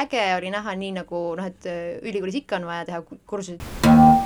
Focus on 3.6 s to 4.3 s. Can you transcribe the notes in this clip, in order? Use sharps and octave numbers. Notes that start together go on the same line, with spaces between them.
D#2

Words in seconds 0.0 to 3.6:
äge oli näha, nii nagu noh, et ülikoolis ikka on vaja teha kursuse